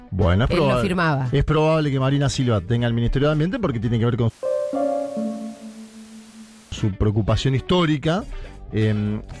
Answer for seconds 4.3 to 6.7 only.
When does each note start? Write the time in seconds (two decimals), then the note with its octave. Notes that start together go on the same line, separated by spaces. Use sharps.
4.43 C5 D5
4.73 C#4 C#5 D5 F5
5.17 A3